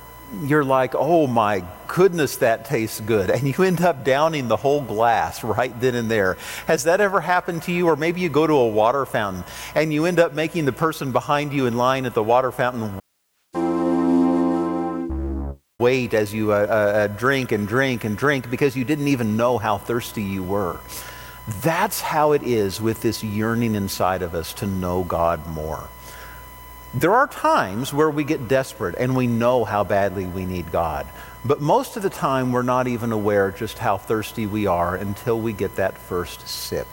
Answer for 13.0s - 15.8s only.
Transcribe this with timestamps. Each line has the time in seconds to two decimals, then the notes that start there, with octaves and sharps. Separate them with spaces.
13.54 F2 C4 E4
15.09 C#2